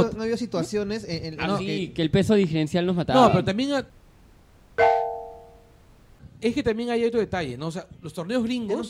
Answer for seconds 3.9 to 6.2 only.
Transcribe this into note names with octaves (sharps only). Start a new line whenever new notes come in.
A#4 E5 F5 G5 A5